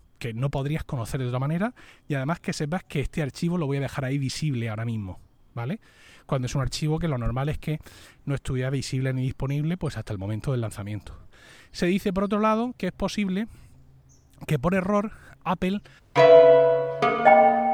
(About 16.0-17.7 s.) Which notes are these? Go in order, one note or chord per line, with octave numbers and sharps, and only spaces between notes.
C#3 B4 E5
A#3 A4
D#5 G5 B5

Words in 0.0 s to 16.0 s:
que no podrías conocer de otra manera y además que sepas que este archivo lo voy a dejar ahí visible ahora mismo. Cuando es un archivo que lo normal es que no estuviera visible ni disponible pues hasta el momento del lanzamiento. Se dice, por otro lado, que es posible que por error Apple